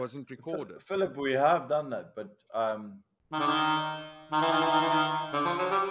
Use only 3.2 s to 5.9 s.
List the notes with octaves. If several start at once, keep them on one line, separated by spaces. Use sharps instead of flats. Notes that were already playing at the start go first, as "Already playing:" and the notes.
D#3
D3
D#3
D#3
E3
D#3
E3
D#3
E3
D#3
D3
F3
F#3
G3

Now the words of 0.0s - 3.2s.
wasn't recorded Philip, we have done that, but um,